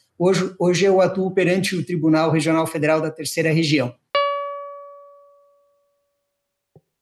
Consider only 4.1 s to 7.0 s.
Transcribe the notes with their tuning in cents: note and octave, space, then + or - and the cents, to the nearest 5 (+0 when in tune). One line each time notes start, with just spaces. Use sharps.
C#5 +45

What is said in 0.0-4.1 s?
Hoje, hoje eu atuo perante o Tribunal Regional Federal da Terceira Região,